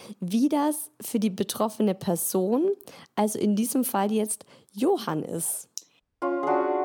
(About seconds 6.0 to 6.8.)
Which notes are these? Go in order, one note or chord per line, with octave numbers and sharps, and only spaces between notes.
C#4 F4
D4 F#4 G#4